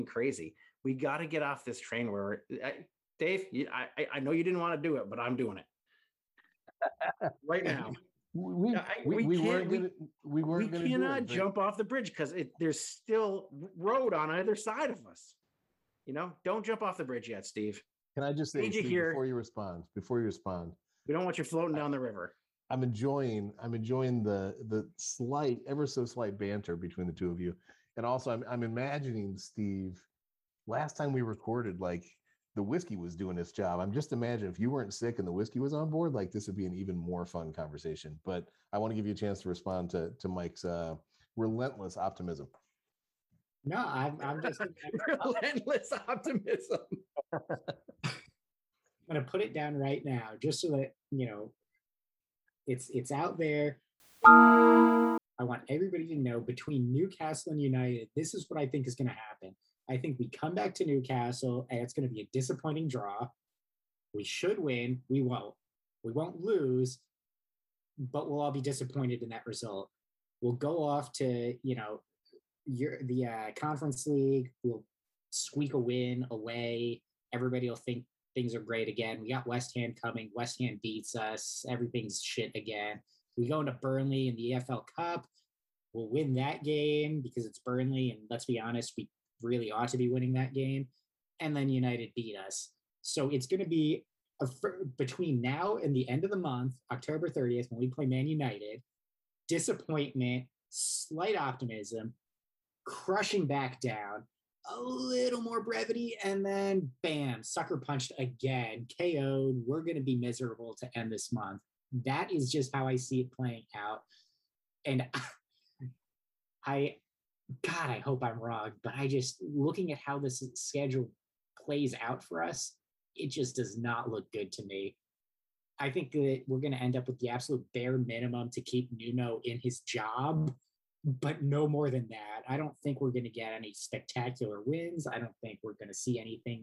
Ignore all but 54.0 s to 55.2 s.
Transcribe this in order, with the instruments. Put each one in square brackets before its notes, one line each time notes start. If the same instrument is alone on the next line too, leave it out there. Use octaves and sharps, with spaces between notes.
[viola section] A#3 E4 [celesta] A5 D#6 F6